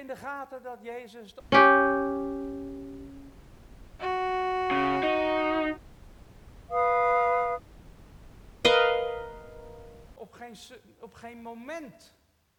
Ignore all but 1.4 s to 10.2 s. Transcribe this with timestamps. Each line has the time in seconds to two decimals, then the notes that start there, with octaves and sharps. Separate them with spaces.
1.52 C#4 G4
4.00 F#4
4.71 C#3
5.03 D#4
6.71 B4 F5 D#6
8.65 A#4 B4 D#5 F5